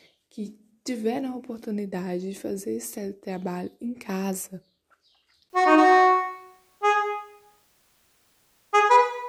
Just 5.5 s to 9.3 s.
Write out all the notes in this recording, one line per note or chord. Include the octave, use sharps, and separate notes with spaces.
F#4
D#4
F#4
G#4
G#4
B4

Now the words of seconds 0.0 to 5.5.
que tiveram a oportunidade de fazer esse trabalho em casa,